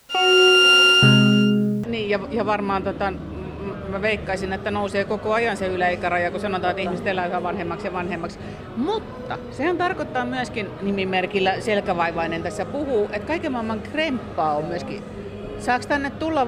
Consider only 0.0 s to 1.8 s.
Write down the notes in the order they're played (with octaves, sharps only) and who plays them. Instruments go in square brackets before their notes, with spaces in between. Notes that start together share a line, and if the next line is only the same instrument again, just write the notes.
[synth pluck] F#4 [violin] F6
[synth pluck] C3 G#3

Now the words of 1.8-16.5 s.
niin, ja, ja varmaan tota, mä veikkaisin, että nousee koko ajan se yläikäraja, kun sanotaan, että ihmiset elää yhä vanhemmaksi ja vanhemmaksi. Mutta sehän tarkoittaa myöskin nimimerkillä selkävaivainen tässä puhuu, että kaiken maailman kremppaa on myöskin. Saako tänne tulla,